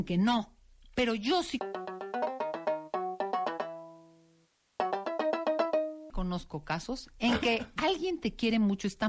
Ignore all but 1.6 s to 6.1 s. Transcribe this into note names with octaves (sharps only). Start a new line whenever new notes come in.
G3
F#3
F#3
G3
B3
D#4
C4
D#3 D#4
E3 E4
D#3 D#4
F#3 F#4
G3 G4
F#3 F#4
E3 E4
E3 E4
F#3 F#4
G3 G4
E4 E5
D#4 D#5
E4 E5
D#4 D#5
E4 E5
D#4 D#5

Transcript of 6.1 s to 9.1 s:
conozco casos en que alguien te quiere mucho, está